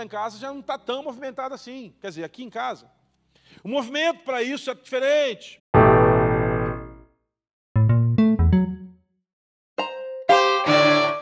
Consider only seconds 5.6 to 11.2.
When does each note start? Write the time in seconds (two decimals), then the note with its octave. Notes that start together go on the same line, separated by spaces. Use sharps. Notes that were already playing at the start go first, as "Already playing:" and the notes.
5.74 A1 B2 A3 G4
7.76 A2
7.89 A#2
8.18 A3
8.39 E2
8.53 F#3
9.78 C5 A#5
10.29 G4 C5 F5
10.66 A2 D3 D5